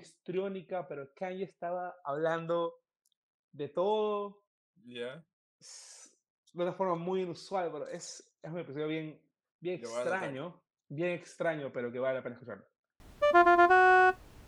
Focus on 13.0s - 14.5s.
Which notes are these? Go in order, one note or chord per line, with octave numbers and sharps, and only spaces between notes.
D5
F4
F4
F4
F#4